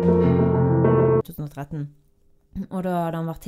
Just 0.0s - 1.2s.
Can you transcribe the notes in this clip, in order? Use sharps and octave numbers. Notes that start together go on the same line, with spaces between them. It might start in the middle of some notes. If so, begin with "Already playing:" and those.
Already playing: F2 A#4
A3
C3
A3
C3
E3
A3
A3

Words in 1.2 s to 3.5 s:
2013. Og da hadde han vært